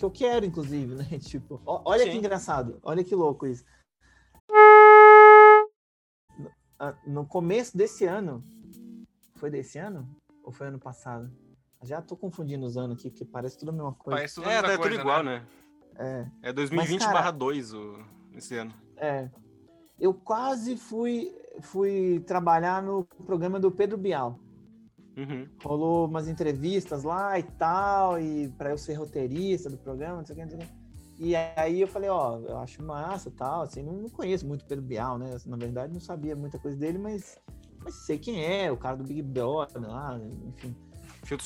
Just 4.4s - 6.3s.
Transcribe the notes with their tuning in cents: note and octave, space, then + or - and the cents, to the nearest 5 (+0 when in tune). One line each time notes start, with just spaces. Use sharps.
G#4 +40